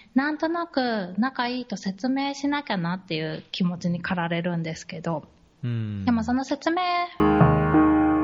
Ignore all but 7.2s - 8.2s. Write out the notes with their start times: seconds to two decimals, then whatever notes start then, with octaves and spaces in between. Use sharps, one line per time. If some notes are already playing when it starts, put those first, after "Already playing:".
Already playing: D#2 D#3 G#3
7.41 D#2
7.74 D#3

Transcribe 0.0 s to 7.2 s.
なんとなく仲いいと説明しなきゃなっていう気持ちに駆られるんですけど、うんでもその説明っ